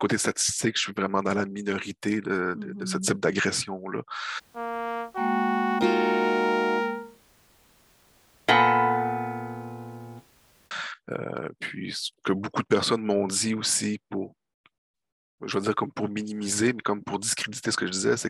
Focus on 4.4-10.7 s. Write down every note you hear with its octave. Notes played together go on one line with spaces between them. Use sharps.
A#3
G#3 A#3 F#4 G5
D#4 F4 F#4 A#4
A#2 B3 A4 F#5